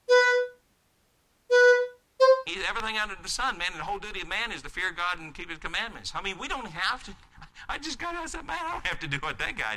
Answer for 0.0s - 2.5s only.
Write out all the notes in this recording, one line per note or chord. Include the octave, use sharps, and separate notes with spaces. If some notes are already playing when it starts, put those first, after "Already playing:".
B4
B4
C5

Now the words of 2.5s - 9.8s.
He everything under the sun, man. And the whole duty of man is to fear God and keep His commandments. I mean, we don't have to. I just got out and said, man, I don't have to do what that guy